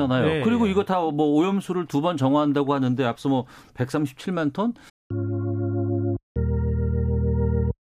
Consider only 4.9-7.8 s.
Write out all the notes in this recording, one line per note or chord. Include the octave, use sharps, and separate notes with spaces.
G#2 C#4 F4
D#2 A#2 G3 A#4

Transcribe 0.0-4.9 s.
없잖아요. 네. 그리고 이거 다 뭐 오염수를 두 번 정화한다고 하는데 앞서 뭐 137만 톤